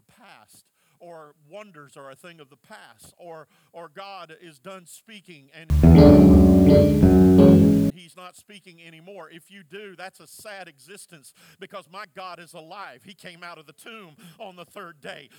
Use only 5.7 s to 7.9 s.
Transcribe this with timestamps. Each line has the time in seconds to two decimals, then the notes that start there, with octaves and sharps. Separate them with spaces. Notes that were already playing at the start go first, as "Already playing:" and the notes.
Already playing: D2
5.83 E2
5.95 D3 G#3 D4
6.06 F#2
6.31 D2
6.66 D3 G#3 D4
7.02 G#1 F#2
7.38 G#2 E3 G#3 C#4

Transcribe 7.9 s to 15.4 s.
he's not speaking anymore? If you do, that's a sad existence because my God is alive. He came out of the tomb on the third day.